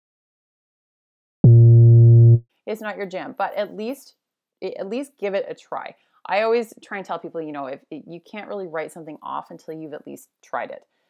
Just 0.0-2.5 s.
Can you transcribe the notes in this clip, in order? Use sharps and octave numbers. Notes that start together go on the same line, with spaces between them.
A#2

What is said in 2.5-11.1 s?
it's not your jam but at least at least give it a try. I always try and tell people, you know, if you can't really write something off until you've at least tried it.